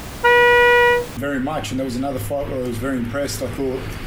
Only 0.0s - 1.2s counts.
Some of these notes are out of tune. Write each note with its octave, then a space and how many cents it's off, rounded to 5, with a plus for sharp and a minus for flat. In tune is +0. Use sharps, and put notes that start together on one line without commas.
B4 -35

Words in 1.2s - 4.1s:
very much, and there was another fight where I was very impressed. I thought